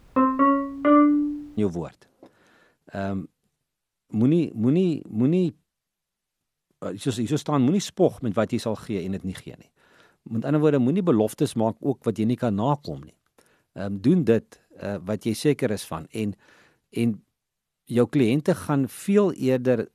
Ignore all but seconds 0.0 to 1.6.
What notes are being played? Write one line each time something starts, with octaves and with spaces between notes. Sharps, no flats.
C4
C#4
D4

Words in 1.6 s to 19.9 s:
jou woord. Ehm um, moenie moenie moenie soos hier staan moenie spog met wat jy sal gee en dit nie gee nie. Met ander woorde moenie beloftes maak ook wat jy nie kan nakom nie. Ehm um, doen dit uh, wat jy seker is van en en jou kliënte gaan veel eerder